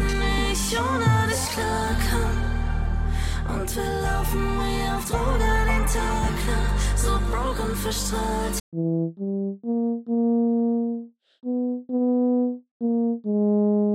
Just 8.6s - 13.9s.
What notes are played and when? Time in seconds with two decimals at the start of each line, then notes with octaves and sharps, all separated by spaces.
8.73 E3
9.19 G3
9.64 A#3
10.09 A#3
11.45 B3
11.90 B3
12.81 A#3
13.26 G#3